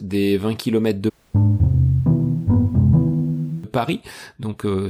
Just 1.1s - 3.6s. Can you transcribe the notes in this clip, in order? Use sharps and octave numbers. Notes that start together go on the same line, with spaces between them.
G#2 D4
E2 C3
B2 D#3 E3 B3
F#1 G#2 A#3 B3
D#1 F#2 C3 G#3
D#3 E3 B3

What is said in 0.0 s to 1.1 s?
des 20 km de